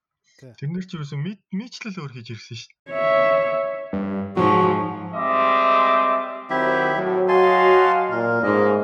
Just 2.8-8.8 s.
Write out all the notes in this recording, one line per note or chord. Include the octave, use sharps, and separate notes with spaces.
C#5 E5
G2
G#2 F3 F#3 C#6
G3 G#3 C4 D#5 E5 D6
D#3 F#3 C4 E4 G4 E5
A2 F#3
F#4 D#5 F5 G#5 A5 C6
A#2 A#4
G#2 C#3 A3 A#3 D#5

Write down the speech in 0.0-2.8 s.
Тэрнэр ч юусэн Мичл л өөр хийж ирсэн шүү.